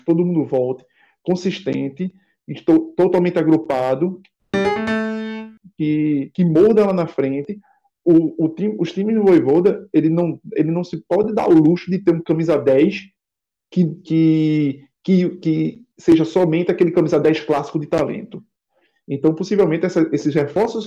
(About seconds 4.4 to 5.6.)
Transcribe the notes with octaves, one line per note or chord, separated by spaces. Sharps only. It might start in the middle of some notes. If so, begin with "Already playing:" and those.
G3
G#4
A3
A3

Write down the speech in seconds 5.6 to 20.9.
que, que molda lá na frente. O, o time, os times do Voivoda, ele não, ele não se pode dar o luxo de ter um camisa 10 que, que, que, que seja somente aquele camisa 10 clássico de talento. Então, possivelmente, essa, esses reforços